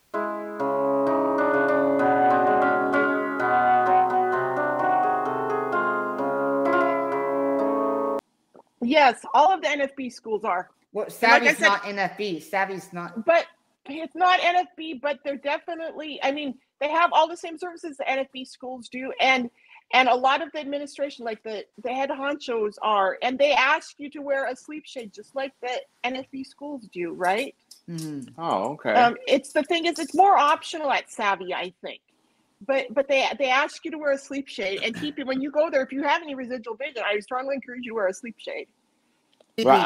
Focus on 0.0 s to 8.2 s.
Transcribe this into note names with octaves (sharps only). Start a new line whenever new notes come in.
G#3 E4
C#3
E3 D#4
D4
C#3
D4
B2 B3
C4
G#3
C#4
G#3 C#4
B2 B3
F#3 C4
B3
C3 C4
D4
D#3 F#4
G#4
C3 A4
G#4
G#3 F4
C#3
F3 E4
F4
E4
C#3
A3 D#4